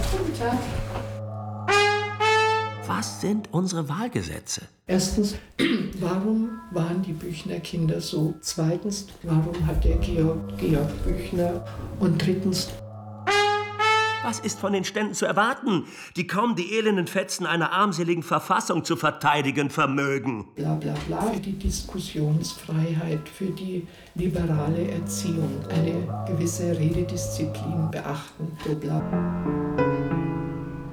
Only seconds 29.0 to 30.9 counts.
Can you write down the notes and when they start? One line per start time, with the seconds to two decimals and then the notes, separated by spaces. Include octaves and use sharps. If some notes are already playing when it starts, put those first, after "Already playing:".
Already playing: F1 F2
29.13 F2
29.46 D3
29.78 C#3 B4
30.11 E3